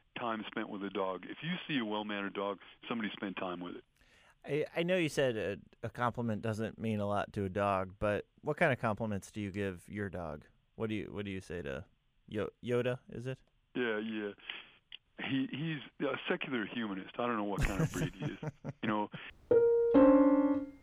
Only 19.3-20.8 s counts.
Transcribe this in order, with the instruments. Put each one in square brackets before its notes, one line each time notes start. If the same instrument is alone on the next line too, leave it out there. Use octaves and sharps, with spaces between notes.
[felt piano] A#4
C#4 D4 C5